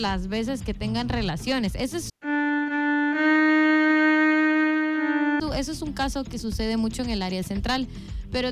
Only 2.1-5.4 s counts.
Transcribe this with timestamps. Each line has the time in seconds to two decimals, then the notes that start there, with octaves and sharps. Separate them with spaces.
2.24 D4
2.70 D4
3.15 D#4
4.98 D4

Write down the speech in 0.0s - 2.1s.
las veces que tengan relaciones. Ese es,